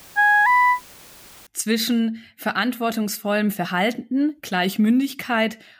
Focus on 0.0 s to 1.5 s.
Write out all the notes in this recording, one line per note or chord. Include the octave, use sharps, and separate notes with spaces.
G#5
B5